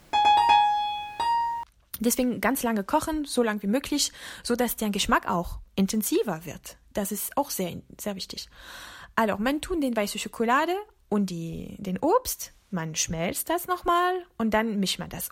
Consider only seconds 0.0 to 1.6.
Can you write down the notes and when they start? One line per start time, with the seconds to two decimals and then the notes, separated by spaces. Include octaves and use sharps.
0.13 G#5
0.25 G#5
0.37 A#5
0.49 G#5
1.20 A#5